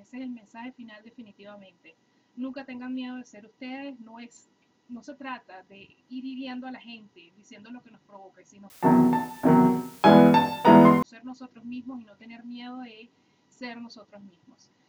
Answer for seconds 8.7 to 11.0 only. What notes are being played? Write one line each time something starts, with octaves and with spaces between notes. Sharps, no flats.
E2 C3 D#3 F#3 A5
A5
E2 C3 D#3 F#3
G2 E3 G#3 B3 G#5
A5
G2 E3 G#3 B3 A#5
C6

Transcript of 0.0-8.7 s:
Ese es el mensaje final definitivamente. Nunca tengan miedo de ser ustedes. No es no se trata de ir hiriendo a la gente, diciendo lo que nos provoque, sino